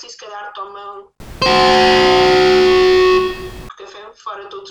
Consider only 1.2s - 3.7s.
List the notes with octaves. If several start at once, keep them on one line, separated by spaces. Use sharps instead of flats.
F#4 C5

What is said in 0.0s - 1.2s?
e se calhar toma um